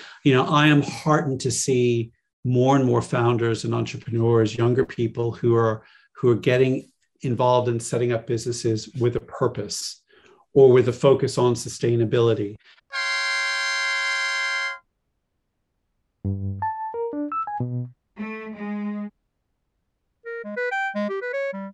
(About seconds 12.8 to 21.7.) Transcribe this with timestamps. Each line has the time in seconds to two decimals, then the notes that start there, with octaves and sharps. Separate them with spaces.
12.94 C#5 F5 G5 C6
16.25 G2
16.62 A5
16.94 A#4
17.13 D4
17.32 E6
17.47 G#5
17.60 B2
18.18 A3
18.55 G#3
20.26 A#4
20.44 G#3
20.57 B4
20.71 G5
20.95 G#3
21.09 G4
21.21 B4
21.33 C#5
21.53 G3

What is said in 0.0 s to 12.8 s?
You know, I am heartened to see more and more founders and entrepreneurs, younger people who are who are getting involved in setting up businesses with a purpose or with a focus on sustainability.